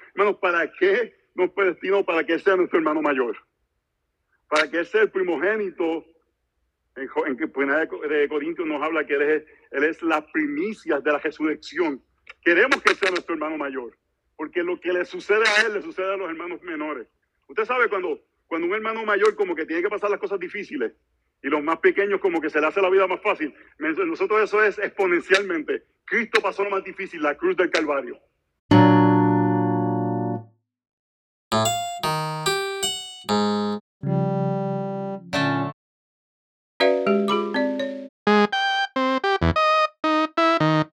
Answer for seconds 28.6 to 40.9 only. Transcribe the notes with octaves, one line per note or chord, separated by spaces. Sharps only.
A#2 F#3 D4
A2
F5
D#3
G4
F#5
G#2
C#3 F3 G3
A#2 D3 F#3 A3 C#4 A4
C#4 F#4 B4 D5 E5 F5
G#3 G4
F4 G#4 B5 D6
C4 D5
C#5
G#3
G5
C4
G4
E2
D#5
D#4
E4
D#3